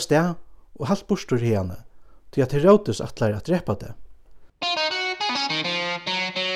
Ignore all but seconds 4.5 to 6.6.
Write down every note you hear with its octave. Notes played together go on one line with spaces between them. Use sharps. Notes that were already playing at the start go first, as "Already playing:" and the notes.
F4
D#4
F#4
G#4
B3
C#4
D#3
F3
F#3
F#3